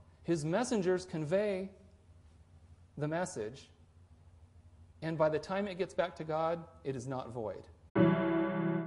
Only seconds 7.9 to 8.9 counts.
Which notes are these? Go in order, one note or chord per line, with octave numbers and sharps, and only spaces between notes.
C2 E3 F#3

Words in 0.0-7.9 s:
his messengers convey the message, and by the time it gets back to God, it is not void